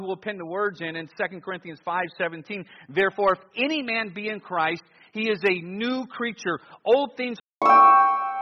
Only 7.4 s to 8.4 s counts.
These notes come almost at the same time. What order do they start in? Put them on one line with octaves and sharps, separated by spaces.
C#6 E6 G5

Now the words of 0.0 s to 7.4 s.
who will pin the words in in 2 Corinthians 5:17. Therefore, if any man be in Christ, he is a new creature. Old things